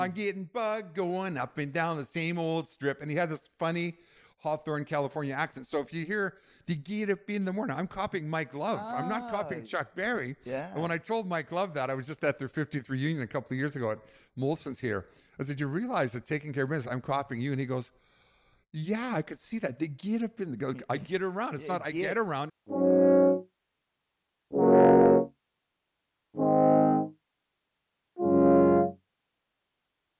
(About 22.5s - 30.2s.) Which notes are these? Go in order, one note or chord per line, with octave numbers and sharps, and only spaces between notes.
G#2 F#3 C#4 F#4
C#2 C#3 F#3 A#3
G#2 D#3 G#3 C4
F#2 C#3 G#3 C#4 F4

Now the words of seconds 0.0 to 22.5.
I'm getting bug going up and down the same old strip, and he had this funny Hawthorne, California accent. So if you hear the get up in the morning, I'm copying Mike Love. I'm not copying ah. Chuck Berry. Yeah. And when I told Mike Love that, I was just at their 50th reunion a couple of years ago at Molson's here. I said, "You realize that taking care of business, I'm copying you," and he goes. Yeah, I could see that. They get up in the go. I get around. It's Yeah, not I get- get around.